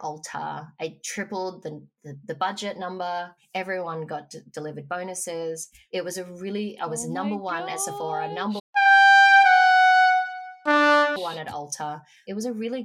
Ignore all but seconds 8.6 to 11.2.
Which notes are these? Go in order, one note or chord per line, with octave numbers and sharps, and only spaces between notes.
G5
F#5
D4